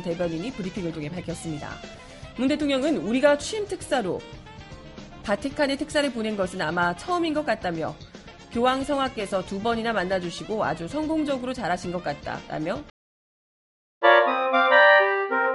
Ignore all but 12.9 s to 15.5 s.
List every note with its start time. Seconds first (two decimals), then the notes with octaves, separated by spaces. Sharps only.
14.03 F4 A#4 C#5 D5 A5 B5
14.27 C4 D#6
14.53 C4 F5 D6
14.71 D5 G5 A#5 B5
15.00 G4
15.31 C4 A#4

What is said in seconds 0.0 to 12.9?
대변인이 브리핑을 통해 밝혔습니다. 문 대통령은 우리가 취임 특사로 바티칸에 특사를 보낸 것은 아마 처음인 것 같다며 교황 성하께서 두 번이나 만나주시고 아주 성공적으로 잘하신 것 같다라며